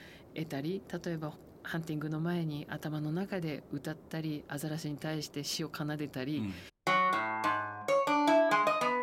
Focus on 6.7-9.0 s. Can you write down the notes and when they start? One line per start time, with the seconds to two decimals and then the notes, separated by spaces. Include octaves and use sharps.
6.87 F#3
7.13 A2
7.44 G#2
7.88 C#5
8.07 D4
8.27 E4
8.51 G#3
8.67 D#5
8.81 B3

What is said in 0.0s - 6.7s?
得たり例えばハンティングの前に頭の中で歌ったりアザラシに対して詩を奏でたり、うん、